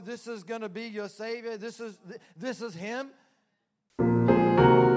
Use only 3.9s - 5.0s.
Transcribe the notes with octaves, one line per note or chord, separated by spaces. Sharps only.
A#2 F3 A#3
A#2 F3 G#3 G#4 C5
C3 D#3 A#3 F#4 A#4